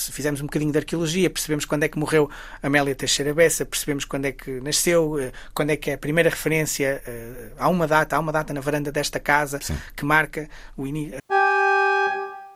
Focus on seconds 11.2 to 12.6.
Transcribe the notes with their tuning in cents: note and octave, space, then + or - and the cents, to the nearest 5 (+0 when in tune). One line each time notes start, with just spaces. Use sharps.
G4 +0 G#5 +0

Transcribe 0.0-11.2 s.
se fizermos um bocadinho de arqueologia, percebemos quando é que morreu Amélia Teixeira Bessa, percebemos quando é que nasceu, eh, quando é que é a primeira referência. Uh, há uma data, há uma data na varanda desta casa Sim. que marca a